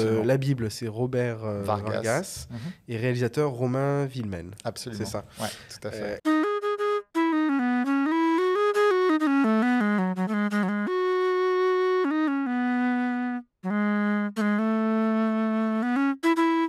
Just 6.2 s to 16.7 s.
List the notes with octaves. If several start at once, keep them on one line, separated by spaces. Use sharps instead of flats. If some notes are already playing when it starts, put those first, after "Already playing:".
D#4
G#4
G#4
G#4
E4
D#4
C#4
B3
C#4
D#4
E4
F#4
G#4
G#4
F#4
D#4
D#4
C#4
A3
B3
G#3
F#3
F#3
A3
G#3
G#3
F#3
G#3
F#4
C#4
D#4
C#4
B3
F#3
G#3
A3
G#3
A3
B3
C#4
E4
E4